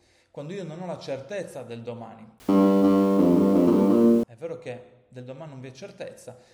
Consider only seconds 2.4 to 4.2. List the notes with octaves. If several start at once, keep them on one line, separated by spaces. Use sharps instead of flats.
G2
G2
F2
G2
F2
A#2
G2
A#2